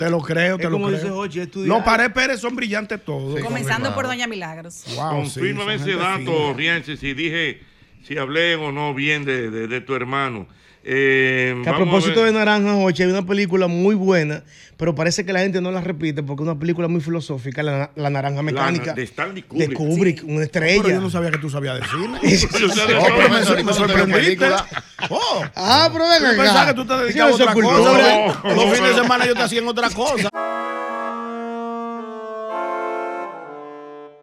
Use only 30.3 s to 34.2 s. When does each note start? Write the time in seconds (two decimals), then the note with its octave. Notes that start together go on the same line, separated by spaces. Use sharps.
30.33 A#3 E4 G#4 C#5 E5
30.61 B3
30.87 A#3
31.95 A3
32.49 C#4 F4 A4 C5
33.02 G#3
33.16 G3
33.29 E3
33.43 D3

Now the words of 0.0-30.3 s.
Te lo creo, Es te lo como creo. dice es estudiar. Los Pared Pérez son brillantes todos. Sí. Comenzando por. Doña Milagros. Wow, sí, Confírmame ese dato. Rienzi, si dije, si hablé o no bien de, de- de tu hermano. Eh, Que a propósito de Naranja Jochi, hay una película muy buena, pero parece que la gente no la repite porque es una película muy filosófica, La, la Naranja Mecánica. de Stanley de Kubrick. Una estrella. Pero yo no sabía que tú sabías de cine. Yo No, todo. pero me, me sor- me sorprendiste. película. Oh, Ah, pero ven yo pensaba que tú te dedicabas a Eso otra cosa. cultura. No, Los fines de semana yo te hacía en otra cosa.